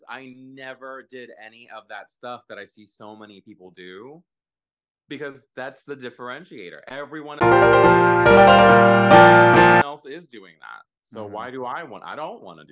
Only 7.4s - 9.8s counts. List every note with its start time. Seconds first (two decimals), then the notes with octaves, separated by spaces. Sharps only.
7.41 A#2 F3 F4 A#4
7.51 G4 C5
7.62 A#4 D5
7.73 G4 C5
7.83 A#2 F3 G4 C5
8.25 A#2 A#4 D5
8.30 G3
8.37 D5 G5
8.47 C5 F5
8.58 A#4 D5
8.69 A#2 G3
9.11 A#2 F3 D5 G5
9.53 A#2 F3